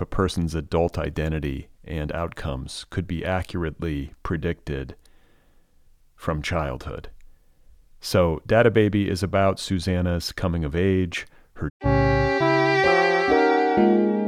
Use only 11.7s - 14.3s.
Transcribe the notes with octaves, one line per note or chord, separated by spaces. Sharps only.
B1 A2 C#3 C#4 G4
C#3 E4
F3 F#4 C#5 G5 D6 E6
C#4 D#4 A#4 F#5
G#3 A#3 F4